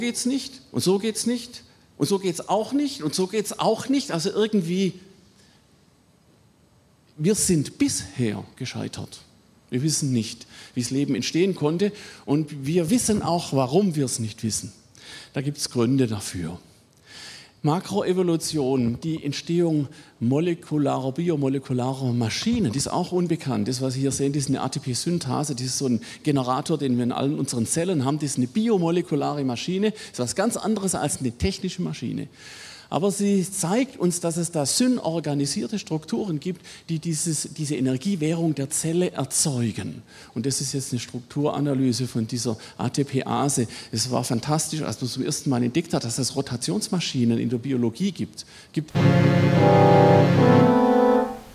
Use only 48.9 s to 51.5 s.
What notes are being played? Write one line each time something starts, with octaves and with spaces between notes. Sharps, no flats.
A2 C#3 F3
D#3 E3 G3
A3 B3 C4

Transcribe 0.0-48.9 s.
geht's nicht und so geht's nicht und so geht's auch nicht und so geht's auch nicht. Also irgendwie, wir sind bisher gescheitert. Wir wissen nicht, wie das Leben entstehen konnte und wir wissen auch, warum wir es nicht wissen. Da gibt es Gründe dafür. Makroevolution, die Entstehung molekularer, biomolekularer Maschinen, die ist auch unbekannt. Das, was Sie hier sehen, ist eine ATP-Synthase, das ist so ein Generator, den wir in allen unseren Zellen haben. Das ist eine biomolekulare Maschine, das ist was ganz anderes als eine technische Maschine. Aber sie zeigt uns, dass es da synorganisierte Strukturen gibt, die dieses, diese Energiewährung der Zelle erzeugen. Und das ist jetzt eine Strukturanalyse von dieser ATPase. Es war fantastisch, als man zum ersten Mal entdeckt hat, dass es Rotationsmaschinen in der Biologie gibt. Gibt